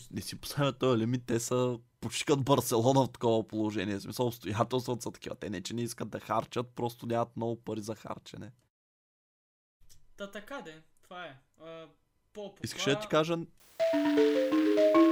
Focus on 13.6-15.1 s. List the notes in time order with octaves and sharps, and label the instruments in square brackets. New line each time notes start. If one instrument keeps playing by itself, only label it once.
[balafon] E5
D4
D4
A4
C5
D#4
G#4
D#5
E4